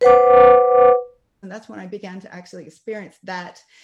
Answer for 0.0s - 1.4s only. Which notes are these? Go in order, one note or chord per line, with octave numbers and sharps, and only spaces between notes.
B4 C5 F#5 D6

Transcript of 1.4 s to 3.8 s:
And that's when I began to actually experience that